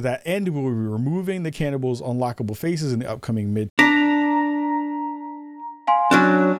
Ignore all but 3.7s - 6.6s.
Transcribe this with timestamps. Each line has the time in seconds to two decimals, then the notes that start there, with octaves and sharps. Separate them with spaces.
3.79 D4 A#5 B6
5.87 F5 G#5 C6
6.11 F#3 C#4 D4 G#5 F#6